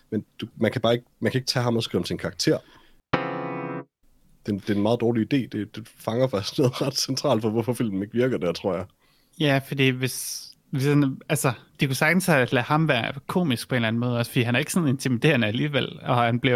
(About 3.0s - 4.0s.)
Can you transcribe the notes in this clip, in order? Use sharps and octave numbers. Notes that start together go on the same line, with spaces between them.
C#3 E3 F3 B3 C4